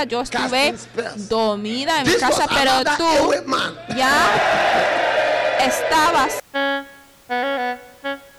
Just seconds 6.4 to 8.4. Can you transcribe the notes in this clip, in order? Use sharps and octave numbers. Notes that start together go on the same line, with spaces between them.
C#4
B3
C#4
B3
C#4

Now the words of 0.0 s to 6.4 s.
yo estuve dormida en mi casa, pero tú ya estabas